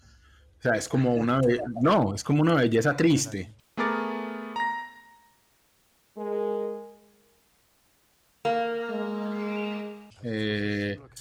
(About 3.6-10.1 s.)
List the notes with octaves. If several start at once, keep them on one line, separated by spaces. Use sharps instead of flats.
A3 B3 G#4 A#4 D6 A6
A#5 A#6
G#3 A#4
A#3
G#3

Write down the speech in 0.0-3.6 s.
O sea, es como una... No, es como una belleza triste.